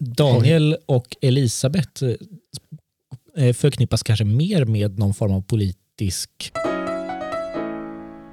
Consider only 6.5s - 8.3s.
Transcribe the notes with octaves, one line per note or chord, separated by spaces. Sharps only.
E5
F#3 C#4 E4 D#5
E5
F#5
D#5
E5
E3 A3 C#4 E4 D#5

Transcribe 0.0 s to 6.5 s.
Daniel och Elisabeth eh, förknippas kanske mer med någon form av politisk